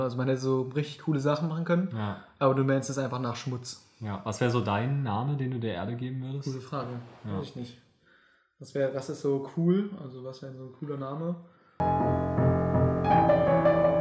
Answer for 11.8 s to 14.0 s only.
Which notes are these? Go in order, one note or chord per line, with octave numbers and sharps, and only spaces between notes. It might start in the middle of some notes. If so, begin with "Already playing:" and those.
Already playing: F1 G#5
F1
F1
F1
G#5
A1 G5
D5
E3 C#5
D5
D5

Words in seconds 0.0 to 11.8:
Also man hätte so richtig coole Sachen machen können, Ja, aber du nennst es einfach nach Schmutz. ja. Was wäre so dein Name, den du der Erde geben würdest? Gute Frage. Ja. Weiß ich nicht. Was, wär, was ist so cool? Also was wäre so ein cooler Name?